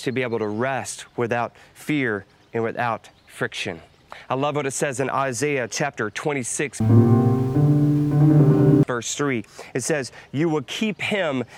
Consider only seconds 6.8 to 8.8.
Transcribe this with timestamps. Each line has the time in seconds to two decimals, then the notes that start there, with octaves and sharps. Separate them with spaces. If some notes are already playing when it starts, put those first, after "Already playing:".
Already playing: A2
6.89 A#2
6.97 C3
7.55 D3
8.11 D3
8.20 D#3
8.30 D3
8.39 C3
8.49 C3
8.59 D3
8.68 D#3